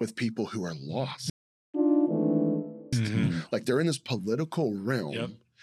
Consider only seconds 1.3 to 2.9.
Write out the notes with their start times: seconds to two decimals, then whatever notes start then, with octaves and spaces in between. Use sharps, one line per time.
1.75 D4 D#4 F4
2.08 D#3 E3 G#3 A3 C4 D4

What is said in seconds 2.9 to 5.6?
Mm-hmm. Like they're in this political realm yep.